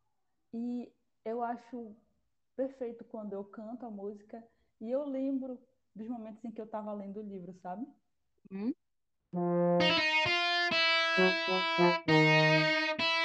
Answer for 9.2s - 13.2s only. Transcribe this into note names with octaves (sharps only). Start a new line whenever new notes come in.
F3
D#4
E4
D#4
F4
E4
F#3
F#3
F3
D#3 D#4
E4